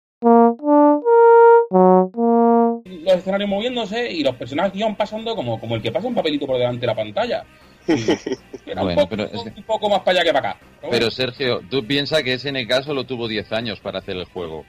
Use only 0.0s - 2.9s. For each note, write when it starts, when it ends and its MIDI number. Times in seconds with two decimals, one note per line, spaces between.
0.24 0.48 58
0.62 0.95 62
1.04 1.60 70
1.73 2.01 54
2.17 2.75 58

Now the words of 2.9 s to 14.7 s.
los escenarios moviéndose y los personajes iban pasando como, como el que pasa un papelito por delante de la pantalla era un, poco, pero un poco más para allá que para acá Pero Pero bueno, Sergio, tú piensas que SNK solo tuvo 10 años para hacer el juego.